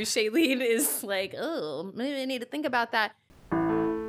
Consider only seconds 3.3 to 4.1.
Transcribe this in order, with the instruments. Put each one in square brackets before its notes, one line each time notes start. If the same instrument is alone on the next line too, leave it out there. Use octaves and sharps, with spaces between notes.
[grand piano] A1 [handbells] E4
[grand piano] A3